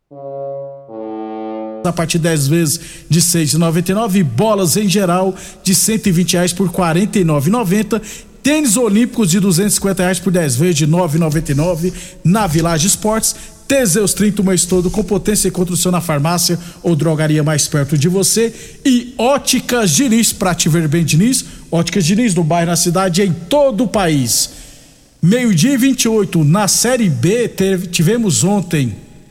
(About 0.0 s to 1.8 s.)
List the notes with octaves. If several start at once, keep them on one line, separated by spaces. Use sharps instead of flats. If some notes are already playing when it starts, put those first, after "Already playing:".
C#3
A2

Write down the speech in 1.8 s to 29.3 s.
a partir de 10 vezes de 6,99 e bolas em geral de 120 reais por 49,90. Tênis olímpicos de 250 reais por 10 vezes de 9,99 na Village Esportes. Teseus 30 o mês todo com potência e construção na farmácia ou drogaria mais perto de você. E Óticas Diniz, pra te ver bem Diniz. Óticas Diniz no bairro, na cidade e em todo o país. Meio-dia e 28, na Série B, teve, tivemos ontem